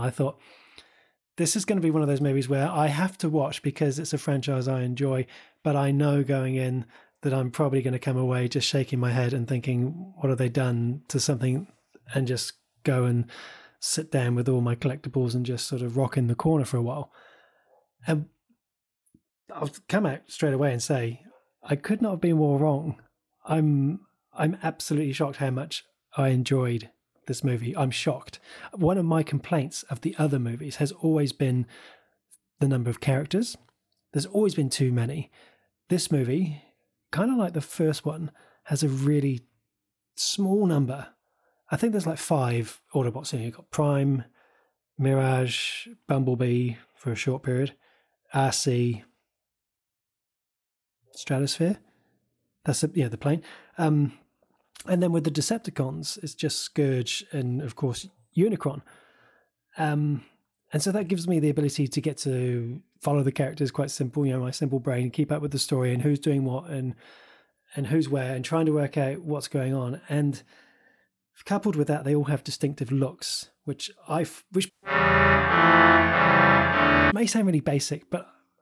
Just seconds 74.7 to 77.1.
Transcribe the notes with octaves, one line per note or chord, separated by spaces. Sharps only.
E2 C#3 G3
F2 E3 A3
F2 C#3 E3 G3
E2 D3 A3 C#4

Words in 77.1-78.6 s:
may sound really basic, but